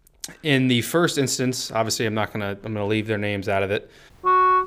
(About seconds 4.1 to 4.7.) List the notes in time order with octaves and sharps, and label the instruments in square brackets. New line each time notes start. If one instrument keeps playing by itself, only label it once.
[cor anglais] F#4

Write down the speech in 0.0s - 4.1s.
In the first instance, obviously I'm not gonna I'm gonna leave their names out of it.